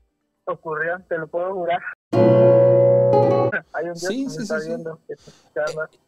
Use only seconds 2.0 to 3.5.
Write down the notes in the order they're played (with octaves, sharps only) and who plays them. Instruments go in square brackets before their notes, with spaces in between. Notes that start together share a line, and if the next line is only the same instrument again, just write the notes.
[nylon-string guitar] B2 F#3 A3 F4
G#4
G4
F#4